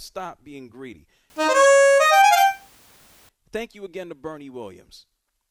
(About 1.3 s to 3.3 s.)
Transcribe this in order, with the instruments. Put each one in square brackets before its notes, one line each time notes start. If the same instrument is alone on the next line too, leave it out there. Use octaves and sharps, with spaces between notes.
[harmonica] D#4
C5
C#5
D#5
G5
G#5
F5
G5